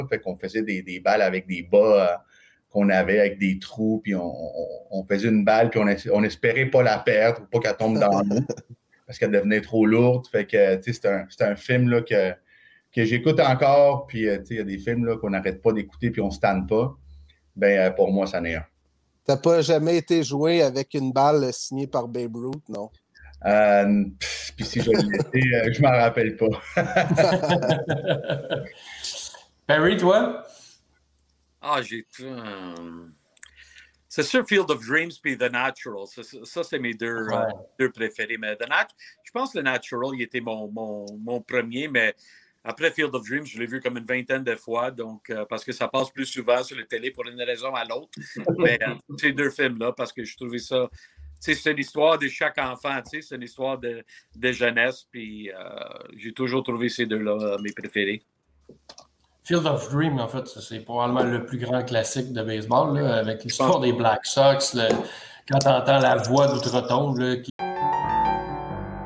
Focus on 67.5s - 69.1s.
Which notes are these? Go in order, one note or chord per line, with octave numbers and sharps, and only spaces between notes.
F#3 G5
D3 A5
A#5
A1
A5
F#3 G5
D3
G1